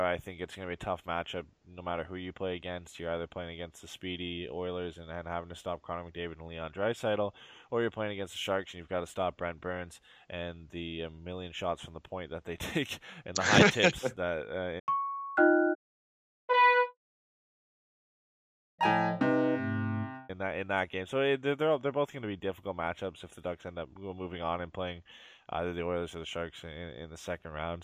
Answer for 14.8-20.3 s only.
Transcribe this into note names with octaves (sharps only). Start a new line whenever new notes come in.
C#6
D#4 F4 D#5 G5 F6 F#6
B4
A2 F3 D#5 G#5 A#5
C3 D#4 B4 D#5
G#2 A3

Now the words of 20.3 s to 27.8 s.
in that in that game. So it, they're they're both going to be difficult matchups if the Ducks end up moving on and playing either the Oilers or the Sharks in, in the second round.